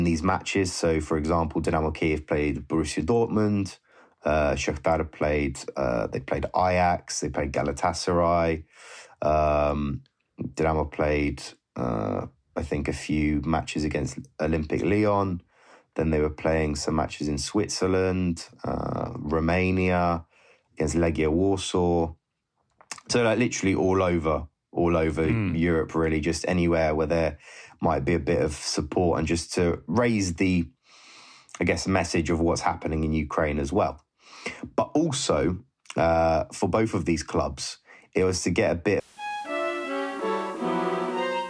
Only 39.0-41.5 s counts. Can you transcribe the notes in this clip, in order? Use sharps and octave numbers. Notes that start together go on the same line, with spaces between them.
G#5
D4 F4 E5
C#4 G4
G3 E4 F#4 A4 C#5
F3 F#3 B3 E4 G4
C5 A#5